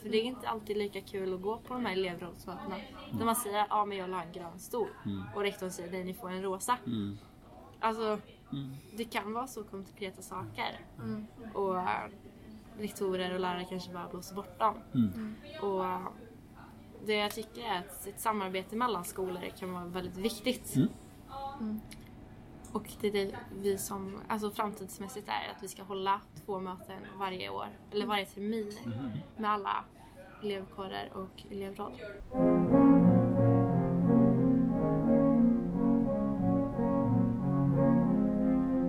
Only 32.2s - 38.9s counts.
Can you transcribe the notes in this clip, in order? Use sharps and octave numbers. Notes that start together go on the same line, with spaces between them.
F3 G#3 C4
C3 F3 A#3 C#4
A#2 F#3 C4
A#2 F#3 A#3 C#4
C3 F3 C4
C3 F#3 A#3 C#4
F3 C4
D#3 G#3 C#4
D#3 A#3 C#4
F3 C4
C#3 F#3 A#3 C#4
C#3 G#3 C#4
A#2 F#3 C#4
C#3 F#3 A#3 C#4
A#2 F#3 C4
C#3 F#3 C#4
F3 A#3 C#4
F3 G#3 C4
F3 C4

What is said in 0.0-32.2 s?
För det är inte alltid lika kul att gå på de här elevrådsmötena. Där man säger att men jag vill ha en grön stol. Och rektorn säger nej ni får en rosa. Mm. Alltså det kan vara så konkreta saker. Och äh, rektorer och lärare kanske bara blåser bort dem. Och äh, det jag tycker är att ett samarbete mellan skolor kan vara väldigt viktigt. Och det är det vi som, alltså framtidsmässigt är att vi ska hålla två möten varje år, eller varje termin med alla elevkårer och elevråd.